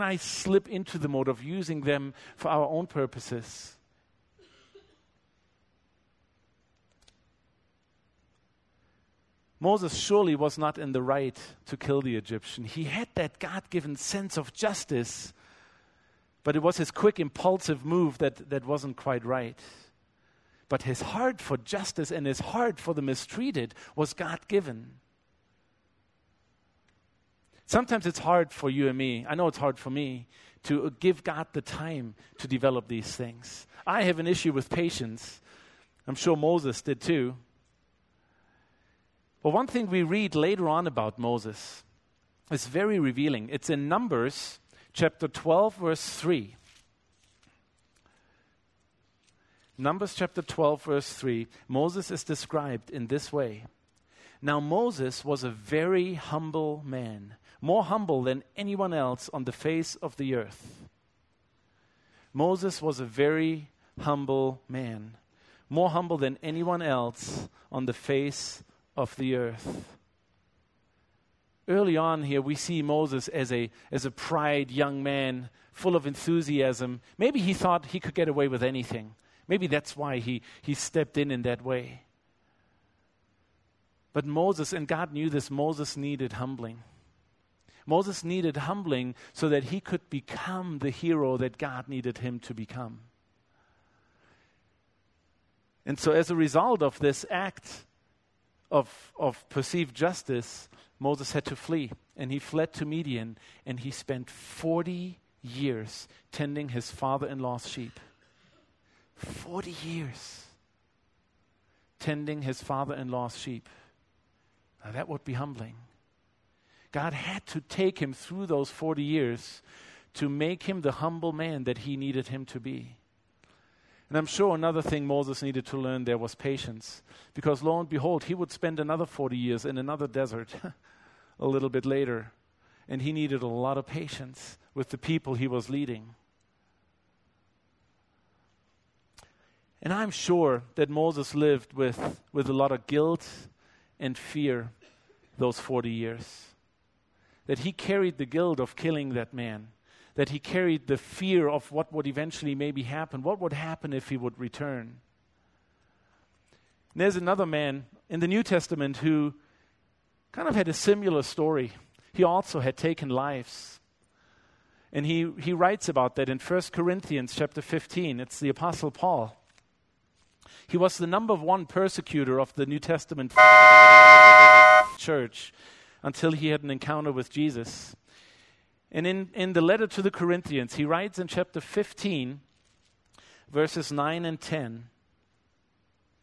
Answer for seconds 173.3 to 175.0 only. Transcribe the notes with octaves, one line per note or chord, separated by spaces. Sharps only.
D#5 F#5 C6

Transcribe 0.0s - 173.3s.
I slip into the mode of using them for our own purposes? Moses surely was not in the right to kill the Egyptian. He had that God given sense of justice, but it was his quick, impulsive move that, that wasn't quite right. But his heart for justice and his heart for the mistreated was God given. Sometimes it's hard for you and me, I know it's hard for me, to give God the time to develop these things. I have an issue with patience. I'm sure Moses did too. But one thing we read later on about Moses is very revealing. It's in Numbers chapter 12, verse 3. Numbers chapter 12, verse 3, Moses is described in this way. Now, Moses was a very humble man, more humble than anyone else on the face of the earth. Moses was a very humble man, more humble than anyone else on the face of the earth. Early on here, we see Moses as a, as a pride young man, full of enthusiasm. Maybe he thought he could get away with anything. Maybe that's why he, he stepped in in that way. But Moses, and God knew this, Moses needed humbling. Moses needed humbling so that he could become the hero that God needed him to become. And so, as a result of this act of, of perceived justice, Moses had to flee. And he fled to Midian, and he spent 40 years tending his father in law's sheep. 40 years tending his father in law's sheep. Now, that would be humbling. God had to take him through those 40 years to make him the humble man that he needed him to be. And I'm sure another thing Moses needed to learn there was patience. Because lo and behold, he would spend another 40 years in another desert a little bit later. And he needed a lot of patience with the people he was leading. And I'm sure that Moses lived with, with a lot of guilt and fear those 40 years. That he carried the guilt of killing that man that he carried the fear of what would eventually maybe happen. What would happen if he would return? And there's another man in the New Testament who kind of had a similar story. He also had taken lives. And he, he writes about that in 1 Corinthians chapter 15. It's the Apostle Paul. He was the number one persecutor of the New Testament